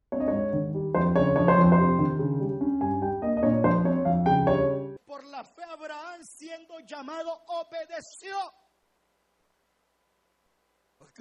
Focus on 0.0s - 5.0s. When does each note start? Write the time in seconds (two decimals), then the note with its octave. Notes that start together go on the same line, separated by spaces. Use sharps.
0.12 C4 C#5
0.20 D#5
0.28 G#2 C#5
0.53 D#3
0.74 G3
0.95 F2 C5
1.16 C#3 C#5
1.36 F3 C#5
1.48 C5
1.57 F2
1.72 C5
1.78 C3
1.99 D#3
2.19 C#3
2.40 G3
2.61 C#4
2.81 G2 G#5
3.02 G3 G5
3.22 A#3 D#5
3.37 D#5
3.43 A#2 C#5
3.64 F3 C5
3.84 C4 C#5
4.05 F2 F5
4.26 C#3 G5
4.46 G3 C#5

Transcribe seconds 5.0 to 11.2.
por la fe Abraham siendo llamado obedeció. Porque